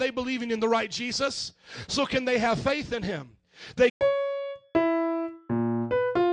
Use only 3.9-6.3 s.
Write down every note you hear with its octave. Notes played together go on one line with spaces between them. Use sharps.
C#5
E4
A#2
B4
F4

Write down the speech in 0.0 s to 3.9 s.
they believing in the right Jesus? So, can they have faith in Him? They